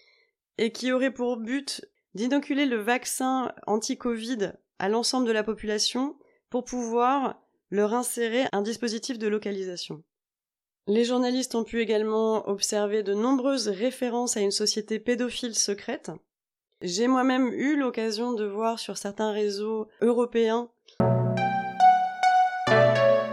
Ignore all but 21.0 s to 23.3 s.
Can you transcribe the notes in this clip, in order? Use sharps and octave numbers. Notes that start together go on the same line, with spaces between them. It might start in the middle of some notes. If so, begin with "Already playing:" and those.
Already playing: B2 F#3 A3
G5
F#5
F#5
B2 A3 D5
C#5